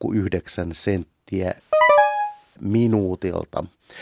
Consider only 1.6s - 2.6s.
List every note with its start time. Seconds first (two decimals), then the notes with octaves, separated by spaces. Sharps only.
1.73 D#5
1.81 B5
1.89 D5
1.98 G#5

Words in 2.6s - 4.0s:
minuutilta.